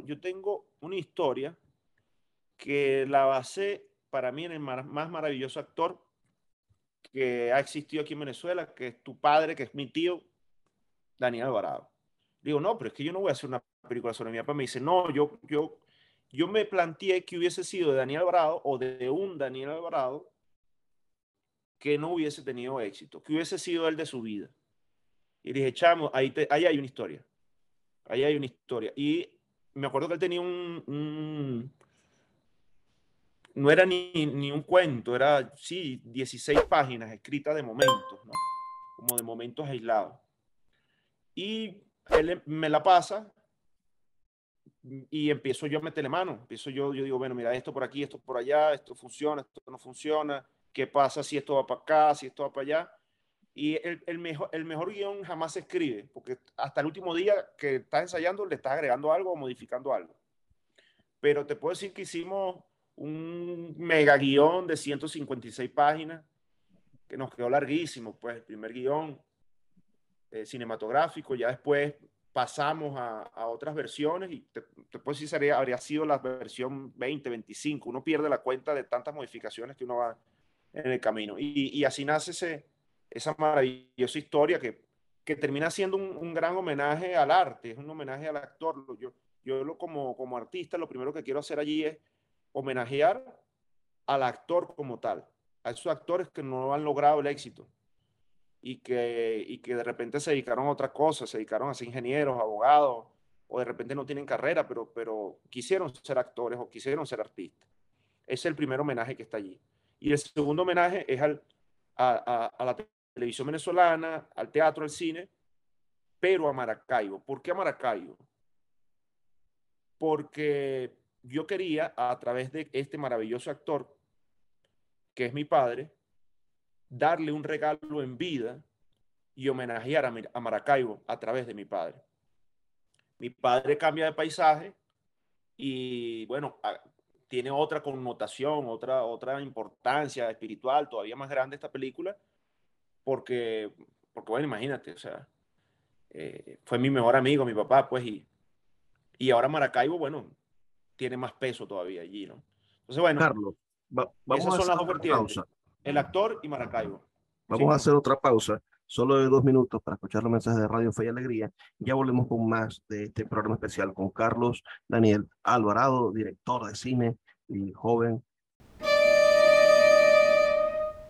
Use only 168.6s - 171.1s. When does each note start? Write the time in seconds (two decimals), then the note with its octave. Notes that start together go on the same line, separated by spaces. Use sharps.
168.85 D5 D#5